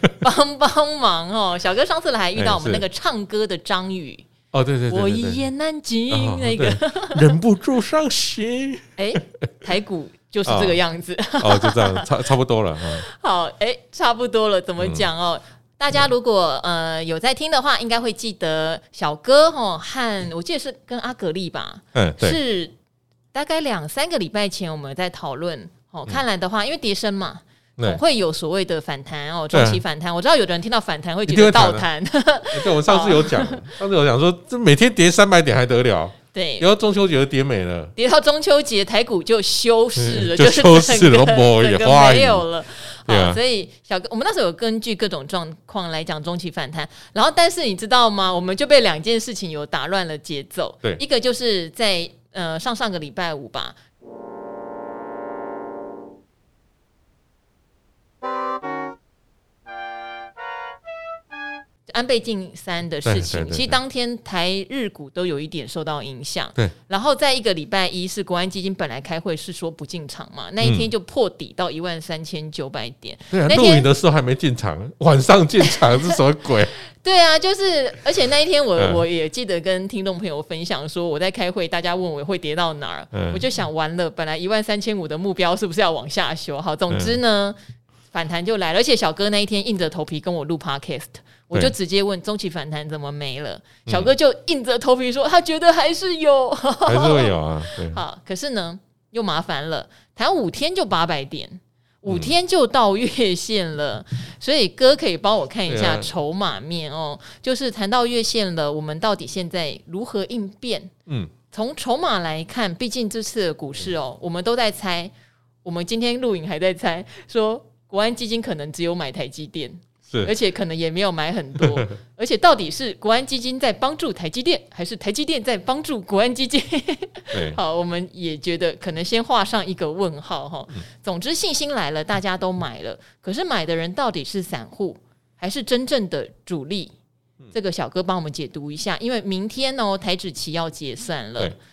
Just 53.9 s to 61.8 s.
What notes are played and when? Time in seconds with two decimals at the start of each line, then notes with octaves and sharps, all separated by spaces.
54.03 G2 A#2 C#3 G3 A3 D4
58.23 C4 G4 B4 D5
58.63 D#3 C#4 F#4 A#4
59.66 A#3 F4 D5 F5 G5
60.37 A#4 B4 C#5 F5 F#5 A#5
60.85 E5
61.31 D4 G#5